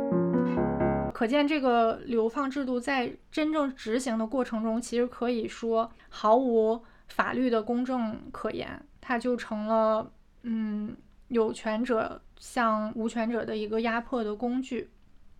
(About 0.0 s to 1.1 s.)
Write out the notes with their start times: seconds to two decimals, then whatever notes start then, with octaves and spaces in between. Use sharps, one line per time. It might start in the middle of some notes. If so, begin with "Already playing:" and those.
Already playing: A#3 C#4
0.11 F3
0.33 B3
0.57 C#2
0.80 C#2